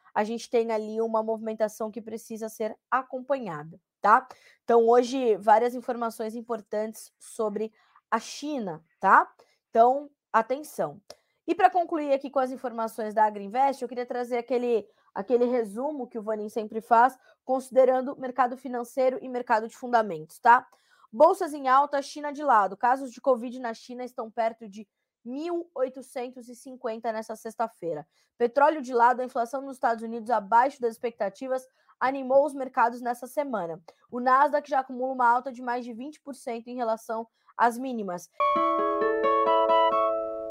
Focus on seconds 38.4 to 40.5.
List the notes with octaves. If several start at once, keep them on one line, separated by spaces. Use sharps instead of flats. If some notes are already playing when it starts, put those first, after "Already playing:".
Already playing: D5 C#6
E4
G#4
A4
C#5 C#6
E5 B5
E5 B5
E5 C#6